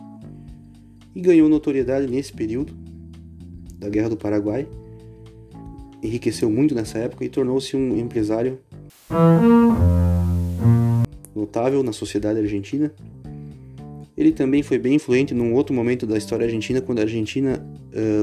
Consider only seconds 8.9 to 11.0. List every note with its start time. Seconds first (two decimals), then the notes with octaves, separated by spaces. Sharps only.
9.11 E3
9.41 A#3
9.74 F2
10.59 A#2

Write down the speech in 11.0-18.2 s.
notável na sociedade argentina. Ele também foi bem influente num outro momento da história argentina, quando a Argentina, uh,